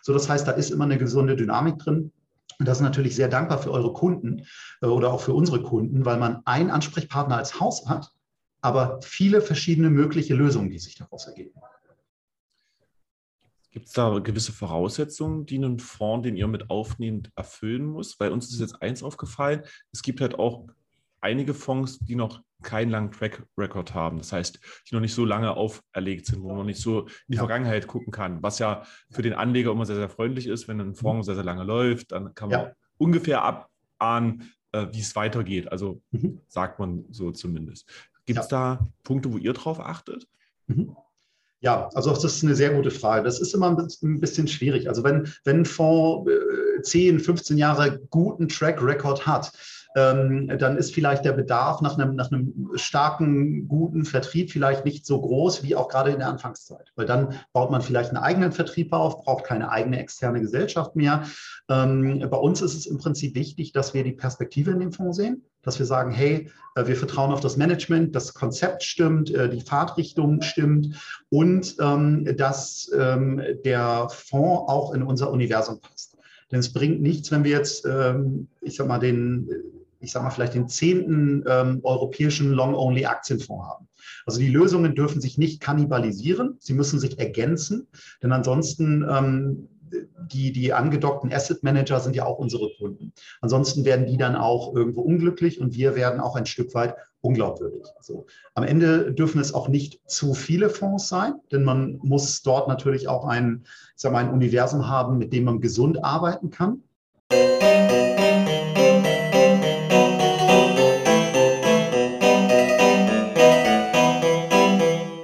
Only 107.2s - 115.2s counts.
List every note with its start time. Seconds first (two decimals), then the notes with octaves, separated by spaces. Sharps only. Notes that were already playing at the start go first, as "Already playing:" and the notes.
107.31 B2 C5
107.61 G3 D#4 D#5
107.89 B2 D#5
108.17 G3 D#4
108.47 D#3
108.76 G3 C4
109.04 D#3 E5
109.32 G3 C4
109.62 D#3
109.90 F#3 B3 D#4
110.19 D#3 F#4
110.39 F#4
110.48 F#3 B3 D#4 G4
110.76 C3 A4
111.05 E3 A3 E4 G5
111.34 C3 A5
111.63 E3 A3 E4
111.92 B2
112.21 G3 B3 D#4
112.49 B2 D#5
112.59 E5
112.69 D#5
112.79 G3 B3 D#4
113.07 A2
113.36 E3 B3 D#4 D#5
113.52 E5
113.65 A2 F#5
113.94 E3 B3 D#4
114.22 E3
114.51 G3 B3 E4
114.80 E3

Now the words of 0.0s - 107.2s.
So, das heißt, da ist immer eine gesunde Dynamik drin. Und das ist natürlich sehr dankbar für eure Kunden äh, oder auch für unsere Kunden, weil man einen Ansprechpartner als Haus hat, aber viele verschiedene mögliche Lösungen, die sich daraus ergeben. Gibt es da gewisse Voraussetzungen, die ein Fonds, den ihr mit aufnehmt, erfüllen muss? Bei uns ist jetzt eins aufgefallen. Es gibt halt auch einige Fonds, die noch keinen langen Track Record haben. Das heißt, die noch nicht so lange auferlegt sind, wo man nicht so in die. Vergangenheit gucken kann, was ja für den Anleger immer sehr, sehr freundlich ist. Wenn ein Fonds sehr, sehr lange läuft, dann kann man ja. ungefähr abahnen, äh, wie es weitergeht. Also mhm. sagt man so zumindest. Gibt es ja. da Punkte, wo ihr drauf achtet? Mhm. Ja, also das ist eine sehr gute Frage. Das ist immer ein bisschen schwierig. Also wenn, wenn ein Fonds 10, äh, 15 Jahre guten Track Record hat, dann ist vielleicht der Bedarf nach einem, nach einem starken, guten Vertrieb vielleicht nicht so groß wie auch gerade in der Anfangszeit. Weil dann baut man vielleicht einen eigenen Vertrieb auf, braucht keine eigene externe Gesellschaft mehr. Ähm, bei uns ist es im Prinzip wichtig, dass wir die Perspektive in dem Fonds sehen, dass wir sagen, hey, äh, wir vertrauen auf das Management, das Konzept stimmt, äh, die Fahrtrichtung stimmt und ähm, dass ähm, der Fonds auch in unser Universum passt. Denn es bringt nichts, wenn wir jetzt, ähm, ich sag mal, den ich sage mal, vielleicht den zehnten ähm, europäischen Long-Only-Aktienfonds haben. Also die Lösungen dürfen sich nicht kannibalisieren, sie müssen sich ergänzen, denn ansonsten ähm, die, die angedockten Asset Manager sind ja auch unsere Kunden. Ansonsten werden die dann auch irgendwo unglücklich und wir werden auch ein Stück weit unglaubwürdig. Also am Ende dürfen es auch nicht zu viele Fonds sein, denn man muss dort natürlich auch ein, ich sag mal, ein Universum haben, mit dem man gesund arbeiten kann.